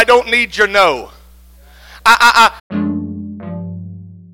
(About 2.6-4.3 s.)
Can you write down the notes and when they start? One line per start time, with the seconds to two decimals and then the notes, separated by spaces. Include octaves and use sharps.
2.70 F#2 F3 G#3 A3 D4
3.40 G2 F3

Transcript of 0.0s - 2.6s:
don't need your no. I,